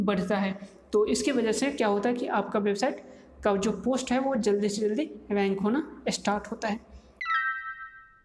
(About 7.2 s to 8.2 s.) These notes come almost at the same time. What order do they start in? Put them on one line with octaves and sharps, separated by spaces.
B6 E6 A#6 G6